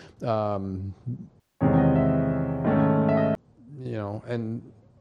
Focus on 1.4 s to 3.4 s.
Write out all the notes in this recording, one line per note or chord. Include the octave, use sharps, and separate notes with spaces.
E2 C3 D#3 G#3 C4 C#5
D#5
E5
G#2 D#3 A3 C#4
E5
D#5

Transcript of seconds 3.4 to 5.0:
you know, and